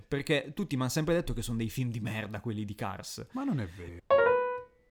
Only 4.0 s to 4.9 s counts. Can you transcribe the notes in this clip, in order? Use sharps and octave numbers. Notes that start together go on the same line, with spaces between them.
C#5
A#4
B4